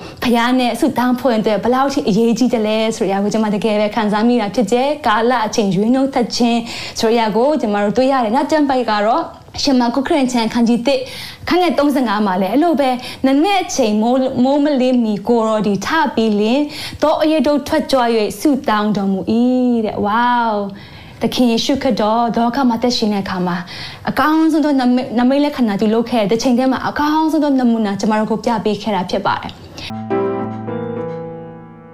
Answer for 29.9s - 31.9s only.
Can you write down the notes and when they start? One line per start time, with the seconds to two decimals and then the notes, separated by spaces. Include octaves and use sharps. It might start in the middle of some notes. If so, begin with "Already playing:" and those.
Already playing: A2
30.10 G3 C4 E4 G4
30.39 A2
30.67 E3 A#3
30.97 E3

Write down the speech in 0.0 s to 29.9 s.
ဖရားနဲ့အဆုတောင်းဖွင့်တဲ့ဘလောက်ထိအရေးကြီးတယ်လဲဆိုရကိုကျွန်မတကယ်ပဲခံစားမိတာဖြစ်တဲ့ကာလအချိန်ရွေးနှုတ်သက်ခြင်းဆိုရကိုကျွန်တော်တို့တွေ့ရ တယ်နောက်ကျမ်းပိုက်ကတော့ရှင်မကုခရင်ချန်ခန်းကြီးတစ် ခန်းငယ်35မှာလည်းအဲ့လိုပဲ နနဲ့အချိန်မိုးမိုးမလေးမီကိုရောဒီထပြီးလင်တော့အရတို့ထွက်ကြွ၍ဆုတောင်းတော်မူ၏တဲ့ဝေါတခင်ယေရှုခရစ်တော်ဒေါကမှာတက်ရှင်တဲ့အခါမှာအကောင်းဆုံးသောနမိတ်လက္ခဏာသူလုပ်ခဲ့တဲ့ချိန်တည်းမှာအကောင်းဆုံးသောနမူနာကျမတို့ကိုပြပေးခဲ့တာဖြစ်ပါတယ်